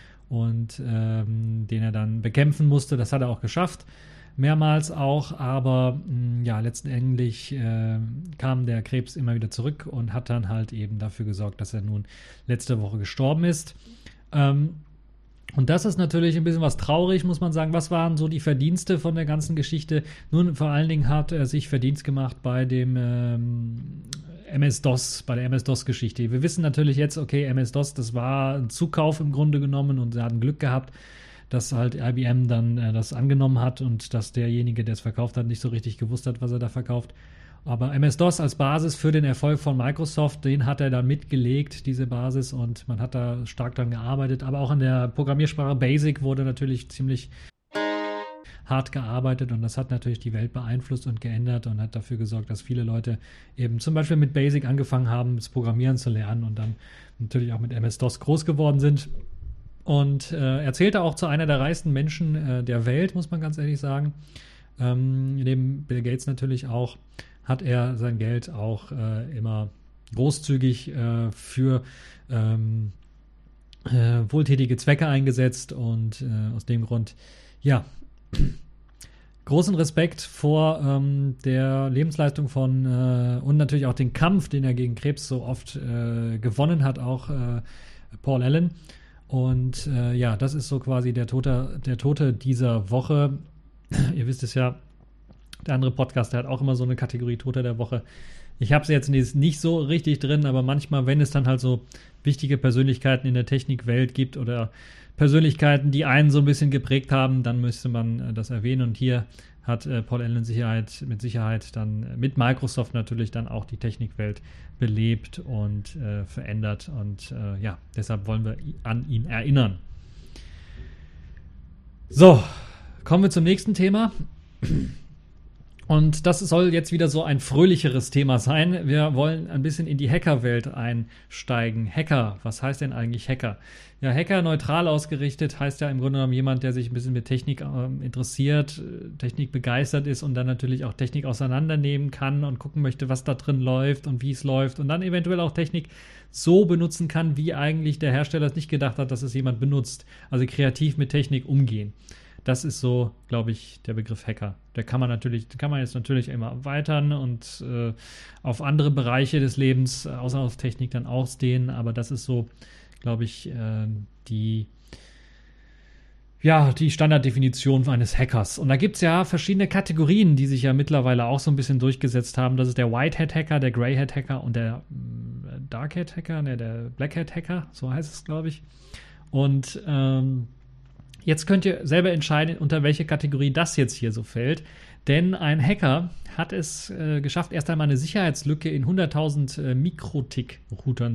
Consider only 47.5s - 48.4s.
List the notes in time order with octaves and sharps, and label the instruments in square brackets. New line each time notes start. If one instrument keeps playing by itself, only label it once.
[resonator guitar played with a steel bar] G#3 [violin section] D#4 C5